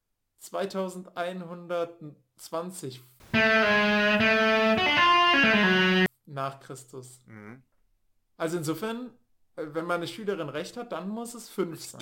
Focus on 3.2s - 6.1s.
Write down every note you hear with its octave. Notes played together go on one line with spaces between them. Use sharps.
A3
G#3
A3
F#4
D4
F4
C#4
A3
G#3
F#3